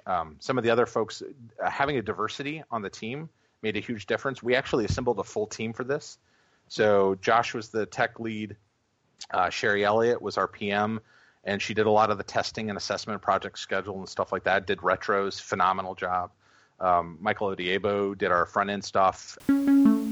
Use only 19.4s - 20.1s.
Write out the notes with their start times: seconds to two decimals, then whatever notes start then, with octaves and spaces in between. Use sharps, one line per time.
19.49 C#4
19.67 C#4
19.85 A3